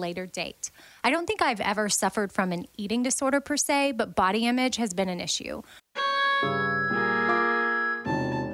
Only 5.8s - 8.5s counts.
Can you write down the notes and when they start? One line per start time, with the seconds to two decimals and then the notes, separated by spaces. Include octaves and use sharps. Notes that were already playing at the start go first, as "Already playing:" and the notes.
5.96 C#5 G6
6.42 G2 C#3 G#4 E6 G#6
6.90 A#2 G3 A#3 G#4
7.28 F4 F5 D6
8.06 E1 C3 D#3 C4 F4 A5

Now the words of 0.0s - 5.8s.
later date. I don't think I've ever suffered from an eating disorder per se, but body image has been an issue.